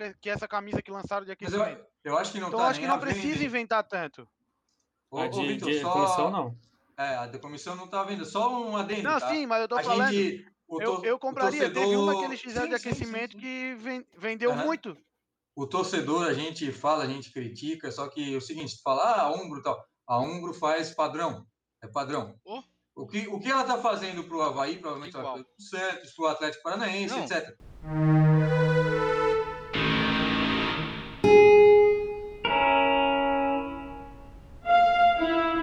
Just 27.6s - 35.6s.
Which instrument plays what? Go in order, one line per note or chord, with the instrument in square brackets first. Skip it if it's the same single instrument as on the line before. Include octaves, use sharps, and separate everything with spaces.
[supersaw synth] D#3
B4
A4
[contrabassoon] A1 [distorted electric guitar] A2 D#3
[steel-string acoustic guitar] G#4
[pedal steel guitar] C#4 E4 A#4
[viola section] F5
E4